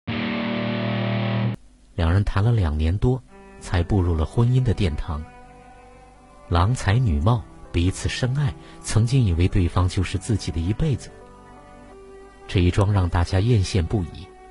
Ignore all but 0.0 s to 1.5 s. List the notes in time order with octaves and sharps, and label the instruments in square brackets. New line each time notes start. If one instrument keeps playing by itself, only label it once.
[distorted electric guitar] A#2 G3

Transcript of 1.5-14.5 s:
两人谈了两年多，才步入了婚姻的殿堂。郎才女貌，彼此深爱，曾经以为对方就是自己的一辈子。这一桩让大家艳羡不已，